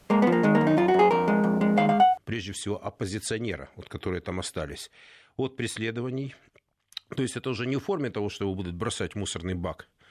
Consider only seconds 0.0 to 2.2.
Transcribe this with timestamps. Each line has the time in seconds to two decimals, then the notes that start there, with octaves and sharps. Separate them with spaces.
0.10 G#3 A#3
0.22 B3
0.27 F3
0.32 A#3
0.43 D#3 G#3
0.55 A#3
0.61 F#2
0.67 D#4
0.77 F#2 F4
0.88 F#4
0.94 F#2 G#4
1.11 F2 A#4
1.28 G#3
1.44 F2
1.61 G#3
1.77 D#2 F5
1.89 F5
2.00 F#5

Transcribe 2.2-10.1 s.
прежде всего оппозиционера, вот, которые там остались, от преследований. То есть это уже не в форме того, что его будут бросать в мусорный бак,